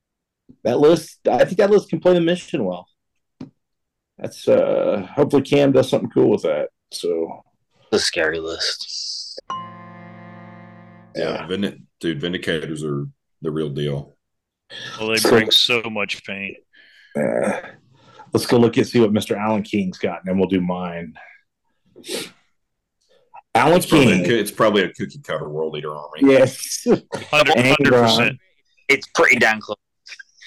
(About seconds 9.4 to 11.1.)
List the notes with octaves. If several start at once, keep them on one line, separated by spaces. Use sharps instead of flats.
A2 F3 C6